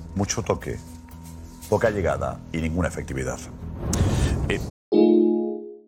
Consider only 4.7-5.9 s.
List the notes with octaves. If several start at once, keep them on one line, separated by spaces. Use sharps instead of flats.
A3 D#4 F4 G#4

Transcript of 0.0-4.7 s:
mucho toque, poca llegada y ninguna efectividad. Eh,